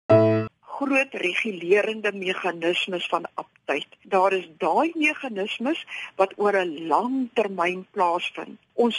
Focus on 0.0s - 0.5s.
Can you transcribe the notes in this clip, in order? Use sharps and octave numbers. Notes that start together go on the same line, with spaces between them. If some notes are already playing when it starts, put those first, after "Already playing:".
A2 E5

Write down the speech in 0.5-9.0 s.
groot regulerende meganismes van aptyd. Daar is daai meganismes wat oor 'n lang termyn plaasvind. Ons